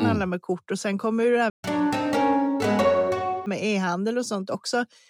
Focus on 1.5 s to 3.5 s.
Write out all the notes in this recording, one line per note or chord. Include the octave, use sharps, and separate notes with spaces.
F#3 D4
C4 D#4
C#4 A#4
G#3 B3 A4
F#2 F#4 C#5
F#4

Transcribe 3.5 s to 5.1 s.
med e-handel och sånt också